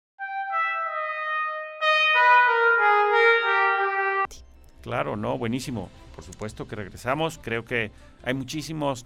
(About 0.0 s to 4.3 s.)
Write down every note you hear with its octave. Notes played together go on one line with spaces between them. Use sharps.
G5
E5
D#5
D#5
B4
A#4
G#4
A#4
G4
G4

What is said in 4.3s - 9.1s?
ti. Claro, no, buenísimo. Por supuesto que regresamos. Creo que hay muchísimos